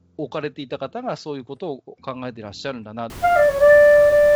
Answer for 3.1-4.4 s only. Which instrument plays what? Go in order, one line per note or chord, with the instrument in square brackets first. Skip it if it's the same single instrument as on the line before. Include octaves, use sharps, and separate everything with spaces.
[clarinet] F5
D5
C#5
D5
D5